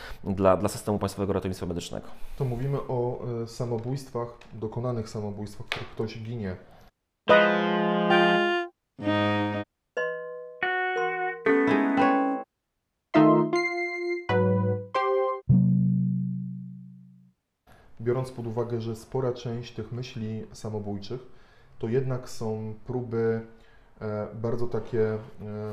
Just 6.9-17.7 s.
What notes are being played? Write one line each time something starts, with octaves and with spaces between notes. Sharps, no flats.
F3 G#3 B4 D#5
F4 G5
G#2 D#4
B4 D#5 C6
F#4
A#4 C6
A3 B3 C#4 G4 A4
G#3 D#4 E4
C4 B4 C#5
D#3 A3 D#4 F4 E5 C6
F4 C7
G#2 F#3 B4
G4 C5 C6
C3 F#3 A#3